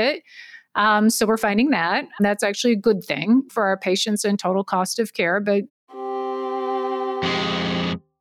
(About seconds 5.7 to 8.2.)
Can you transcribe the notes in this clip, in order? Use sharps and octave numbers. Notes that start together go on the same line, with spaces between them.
C4 G4
F2 G#3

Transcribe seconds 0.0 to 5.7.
it. Um, so we're finding that. And that's actually a good thing for our patients and total cost of care, but